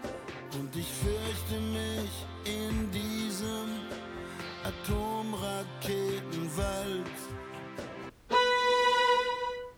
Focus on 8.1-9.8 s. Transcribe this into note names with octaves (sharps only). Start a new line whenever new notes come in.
B4 B5